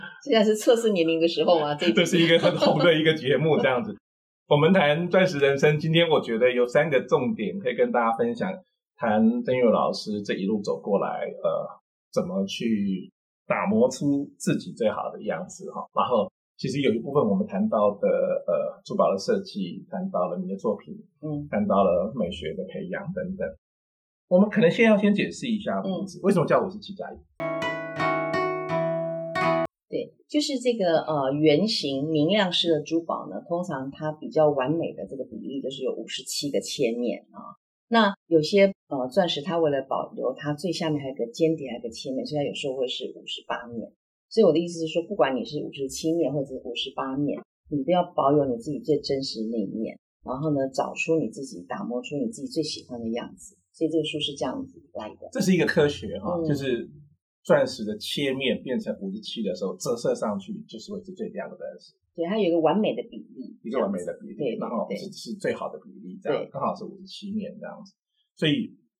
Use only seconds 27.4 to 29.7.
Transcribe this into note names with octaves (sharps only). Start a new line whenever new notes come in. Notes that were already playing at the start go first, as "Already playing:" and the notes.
Already playing: D#3 G#3 C#4 E4 C#5
B4
D#3 G#3 C#4 E4 F#4
F#4
E3 B3 E4
F#4
E3 B3 E4 G#4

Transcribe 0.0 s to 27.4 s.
现在是测试年龄的时候吗？这这是一个很红的一个节目，这样子。我们谈钻石人生，今天我觉得有三个重点可以跟大家分享，谈曾郁文老师这一路走过来，呃。怎么去打磨出自己最好的样子哈？然后其实有一部分我们谈到的呃珠宝的设计，谈到了你的作品，嗯，谈到了美学的培养等等。我们可能先要先解释一下名字，嗯，为什么叫五十七加一？